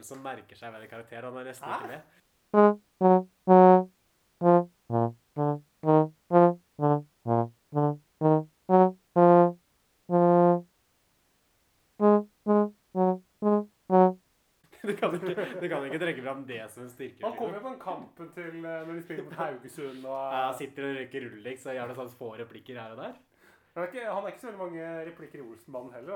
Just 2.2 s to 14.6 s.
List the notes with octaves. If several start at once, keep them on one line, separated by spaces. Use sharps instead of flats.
G#3
F#3
F#3
F3
A#2
D3
D#3
F3
D3
A#2
D3
D#3
F#3
F3
F3
G#3
G#3
F#3
G#3
F#3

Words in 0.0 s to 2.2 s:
som merker seg hver karakter. Han er nesten ikke med.